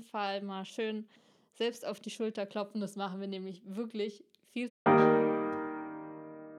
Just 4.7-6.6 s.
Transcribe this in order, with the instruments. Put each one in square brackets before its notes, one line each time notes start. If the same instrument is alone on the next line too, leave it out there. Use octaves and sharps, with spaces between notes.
[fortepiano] D#3 G3 A#3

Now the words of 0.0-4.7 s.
Fall mal schön selbst auf die Schulter klopfen. Das machen wir nämlich wirklich viel